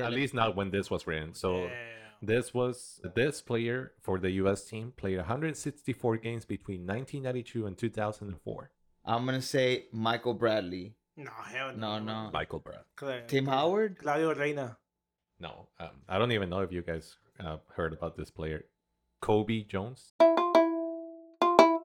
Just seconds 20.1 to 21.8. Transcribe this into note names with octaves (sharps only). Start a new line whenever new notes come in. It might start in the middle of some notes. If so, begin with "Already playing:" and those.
E4
F4
E4
F4
E4